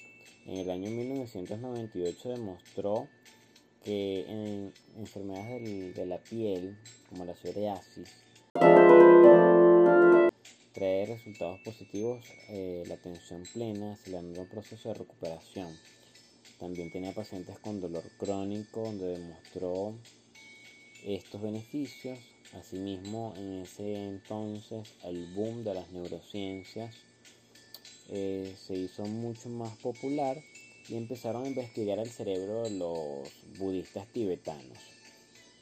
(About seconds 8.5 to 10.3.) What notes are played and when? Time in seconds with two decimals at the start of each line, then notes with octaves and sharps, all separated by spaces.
8.55 F5
8.61 F3 G#3 D4 E5
8.76 C5
8.89 B4
9.00 C5
9.23 F3 A3 C4 D5
9.85 A3 D4 F4 F5
10.02 E5
10.12 E5